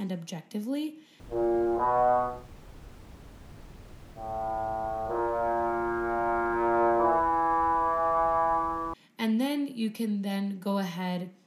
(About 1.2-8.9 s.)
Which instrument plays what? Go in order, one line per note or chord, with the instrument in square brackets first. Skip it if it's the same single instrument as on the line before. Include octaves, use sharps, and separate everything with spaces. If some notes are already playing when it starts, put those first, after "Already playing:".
[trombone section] A#2
B2
A2
A#2
E3